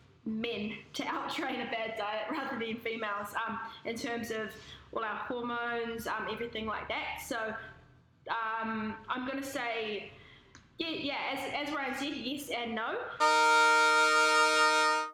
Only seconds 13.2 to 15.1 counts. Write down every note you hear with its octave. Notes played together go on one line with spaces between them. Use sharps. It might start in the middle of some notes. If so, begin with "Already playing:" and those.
D#4 A#4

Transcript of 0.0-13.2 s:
men to outtrain a bad diet rather than females um, in terms of all our hormones, um, everything like that. So um, I'm going to say, yeah, yeah. As, as Ryan said, yes and no.